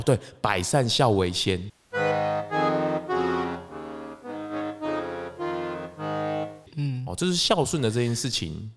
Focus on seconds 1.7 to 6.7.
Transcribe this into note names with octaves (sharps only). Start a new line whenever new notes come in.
G#2 D#3 B4
F2 D#3 G#4
F2 C#3 F#4
D#2 C#3
G#2 D#3 B3
C#4
F2 C#3 D#4
F2 D#3 F4
G#2 D#3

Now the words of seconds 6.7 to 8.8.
嗯，哦，这是孝顺的这件事情。